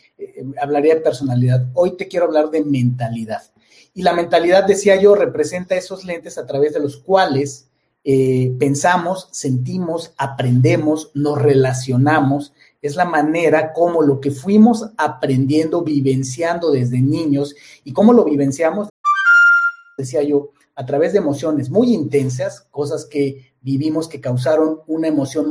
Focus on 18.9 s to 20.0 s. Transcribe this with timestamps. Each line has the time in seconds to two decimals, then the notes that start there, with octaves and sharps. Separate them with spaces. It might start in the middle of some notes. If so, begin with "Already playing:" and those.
19.05 D6
19.15 G6
19.25 F6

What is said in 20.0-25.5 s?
decía yo, a través de emociones muy intensas, cosas que vivimos que causaron una emoción